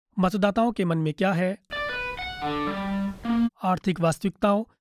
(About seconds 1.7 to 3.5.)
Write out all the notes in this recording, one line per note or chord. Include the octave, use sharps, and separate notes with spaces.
D5
B4
F#5
D3
G3
A#3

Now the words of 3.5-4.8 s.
आर्थिक वास्तविकताओं